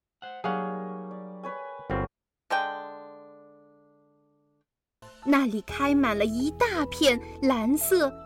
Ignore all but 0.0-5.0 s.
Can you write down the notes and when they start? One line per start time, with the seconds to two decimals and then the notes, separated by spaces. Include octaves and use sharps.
0.22 C5 F#5
0.44 F#3 G3 A#3 D#4 G#4 C#5 F5 F#5
1.11 D5
1.43 B4 C#5 G#5
1.90 G1 F#3 C4 A#4
2.50 D3 G#3 D4 G5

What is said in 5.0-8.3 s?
那里开满了一大片蓝色、